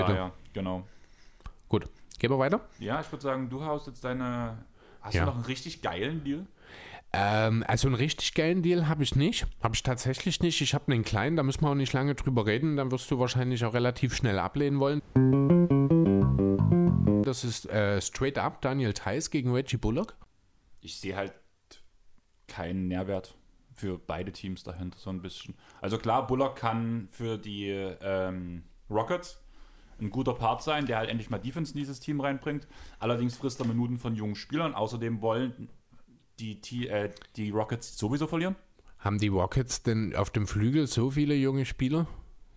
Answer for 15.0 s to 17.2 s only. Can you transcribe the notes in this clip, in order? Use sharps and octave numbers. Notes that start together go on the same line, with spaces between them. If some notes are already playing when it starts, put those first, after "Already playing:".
C3
C#3
F3
C#3
E3
G2
C2
G2
G#1
F3
F1
G#2